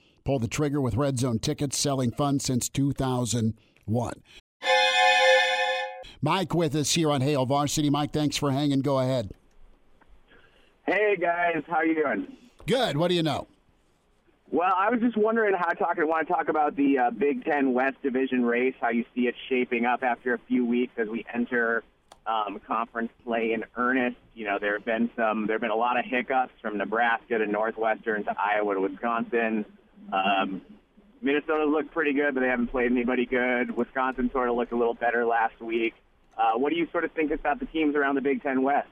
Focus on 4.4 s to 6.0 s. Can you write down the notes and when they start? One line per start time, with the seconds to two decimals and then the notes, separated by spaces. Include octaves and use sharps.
4.64 C5 F#5 G#5 A6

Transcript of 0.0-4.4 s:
pull the trigger with Red Zone Tickets, selling fun since 2000- one.